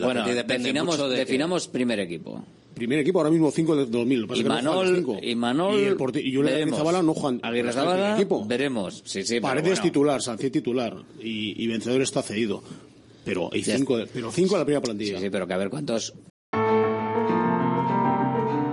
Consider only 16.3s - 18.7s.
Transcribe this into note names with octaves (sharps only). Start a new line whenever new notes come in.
A2 A4
A3
A2
A3
A#3
F3
C3
C3
A#3
G3
C3 G4
C3
A3 A#4
D3